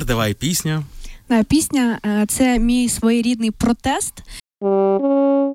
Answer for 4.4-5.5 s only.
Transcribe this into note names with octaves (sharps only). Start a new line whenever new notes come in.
G3
C#4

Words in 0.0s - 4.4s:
давай пісня. Да, пісня е, це мій своєрідний протест,